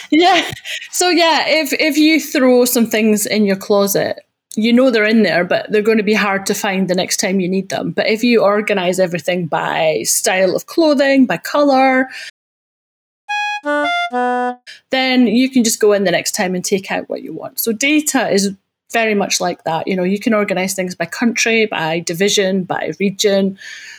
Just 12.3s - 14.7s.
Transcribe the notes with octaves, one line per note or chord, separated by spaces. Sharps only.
G#5
D4
F5
B3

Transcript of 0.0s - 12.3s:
Yeah. So yeah, if if you throw some things in your closet you know they're in there, but they're going to be hard to find the next time you need them. But if you organize everything by style of clothing, by color,